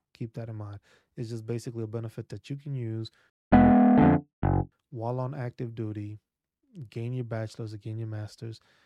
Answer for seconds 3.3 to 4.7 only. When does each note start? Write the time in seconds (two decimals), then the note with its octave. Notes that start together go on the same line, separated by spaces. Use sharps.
3.52 F1 G#3 B3
3.98 F2 D3
4.43 F#1